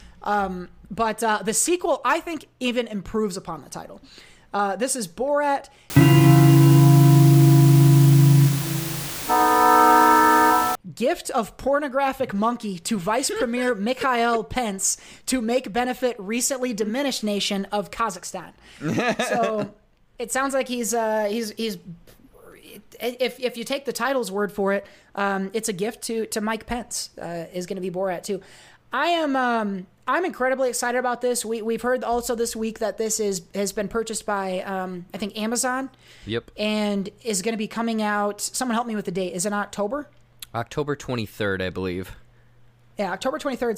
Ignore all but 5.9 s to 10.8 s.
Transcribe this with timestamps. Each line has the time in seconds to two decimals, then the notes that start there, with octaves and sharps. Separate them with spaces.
5.96 C#3 E3 F4
9.29 B3 D#4 A4